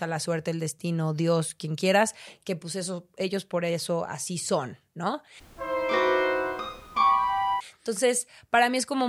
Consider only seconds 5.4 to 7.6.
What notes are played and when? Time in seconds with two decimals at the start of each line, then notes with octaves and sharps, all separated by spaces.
5.59 D#4 E4 C5
5.89 F#4 B4 D6
6.59 D#6
6.96 G5 B5 C#6 D6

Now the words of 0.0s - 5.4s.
a la suerte, el destino, Dios, quien quieras, que pues eso, ellos por eso así son, ¿no?